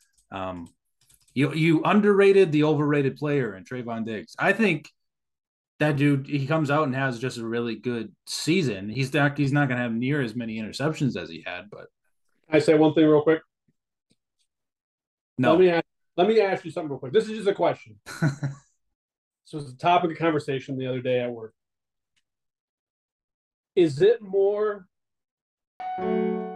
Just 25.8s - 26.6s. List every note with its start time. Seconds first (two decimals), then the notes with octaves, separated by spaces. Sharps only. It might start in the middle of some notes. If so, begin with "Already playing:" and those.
Already playing: F#5
25.98 F#3 A3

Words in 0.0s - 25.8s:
Um you you underrated the overrated player in Trevon Diggs. I think that dude he comes out and has just a really good season. He's not he's not going to have near as many interceptions as he had, but Can I say one thing real quick? no. Let me ask, let me ask you something real quick. This is just a question. this was a topic of conversation the other day at work. Is it more?